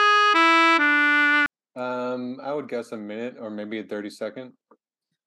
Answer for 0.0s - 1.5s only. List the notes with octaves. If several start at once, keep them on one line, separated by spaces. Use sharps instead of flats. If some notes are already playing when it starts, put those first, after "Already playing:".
Already playing: G#4
E4
D4